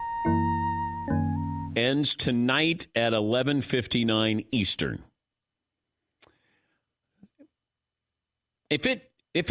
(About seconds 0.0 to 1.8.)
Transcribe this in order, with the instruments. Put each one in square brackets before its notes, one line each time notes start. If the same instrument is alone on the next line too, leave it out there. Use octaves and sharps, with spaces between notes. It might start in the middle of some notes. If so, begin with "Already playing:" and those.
Already playing: [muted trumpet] A#5
[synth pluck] F#2 E3 A#3 E4
[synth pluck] F#2 D#3 A#3 C#4 [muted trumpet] G#5
[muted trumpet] A#5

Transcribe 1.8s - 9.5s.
ends tonight at 11:59 Eastern. If it if